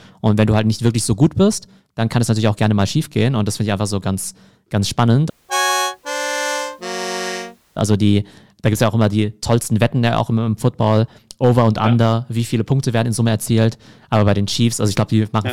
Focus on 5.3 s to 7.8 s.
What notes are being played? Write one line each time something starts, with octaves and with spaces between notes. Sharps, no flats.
F#4 C#5 G#5
D4 C5
F#3 A#3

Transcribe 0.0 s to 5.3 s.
Und wenn du halt nicht wirklich so gut bist, dann kann es natürlich auch gerne mal schief gehen. Und das finde ich einfach so ganz, ganz spannend.